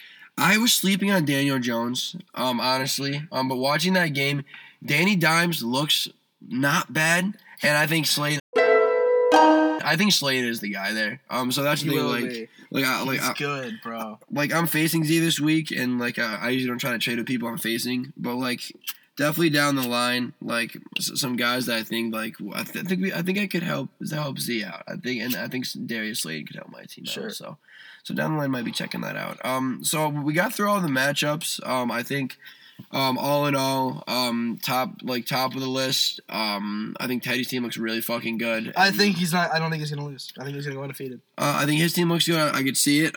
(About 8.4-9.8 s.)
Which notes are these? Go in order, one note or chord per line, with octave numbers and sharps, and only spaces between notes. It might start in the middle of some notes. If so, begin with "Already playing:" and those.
A4 B4 C5 E5
D#4 G5 A#5